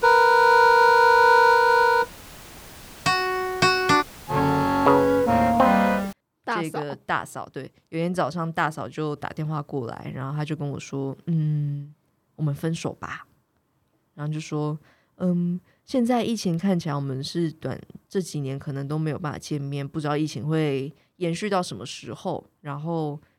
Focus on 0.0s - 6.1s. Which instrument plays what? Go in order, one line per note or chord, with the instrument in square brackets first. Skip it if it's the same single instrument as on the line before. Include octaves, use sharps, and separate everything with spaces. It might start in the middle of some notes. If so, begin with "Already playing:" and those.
[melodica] A#4 B4
[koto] F#4
F#4
D4
[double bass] F#1 C#4 [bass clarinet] D3 [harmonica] F#3 A5
[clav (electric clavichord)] C#3 [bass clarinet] B4
[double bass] D#2 A2 [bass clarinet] A#3 [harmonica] C4 C#4 A#4
[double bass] G3 [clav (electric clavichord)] C4 [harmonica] B4 C5 D#5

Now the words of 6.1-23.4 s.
这个大嫂对，有一天早上大嫂就打电话过来，然后他就跟我说：“嗯，我们分手吧。”然后就说：“嗯，现在疫情看起来我们是短这几年可能都没有办法见面，不知道疫情会延续到什么时候。”然后